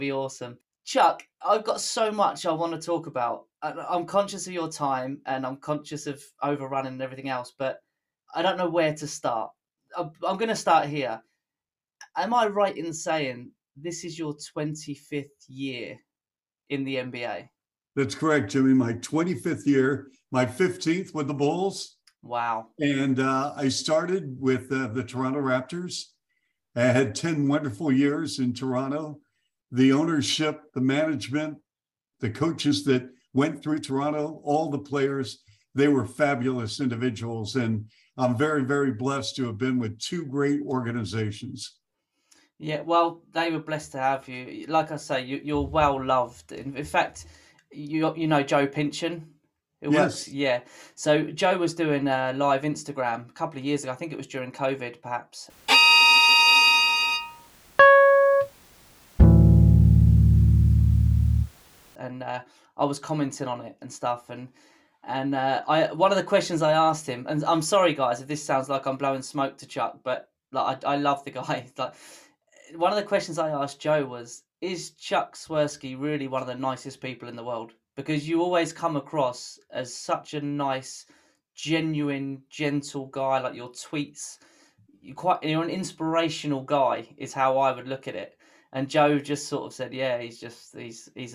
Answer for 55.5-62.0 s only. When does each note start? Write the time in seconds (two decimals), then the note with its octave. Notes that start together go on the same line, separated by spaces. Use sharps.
55.69 A#5 D#6
57.79 C#5
59.20 D2 A2 E3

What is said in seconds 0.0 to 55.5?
be awesome. Chuck, I've got so much I want to talk about. I'm conscious of your time and I'm conscious of overrunning and everything else, but I don't know where to start. I'm, I'm going to start here. Am I right in saying this is your 25th year in the NBA? That's correct, Jimmy. My 25th year, my 15th with the Bulls. Wow. And uh, I started with uh, the Toronto Raptors. I had 10 wonderful years in Toronto. The ownership, the management, the coaches that went through Toronto, all the players, they were fabulous individuals. And I'm very, very blessed to have been with two great organizations. Yeah, well, they were blessed to have you. Like I say, you, you're well loved. In, in fact, you you know Joe Pinchin, who works. Yes. Yeah. So Joe was doing a live Instagram a couple of years ago. I think it was during COVID, perhaps,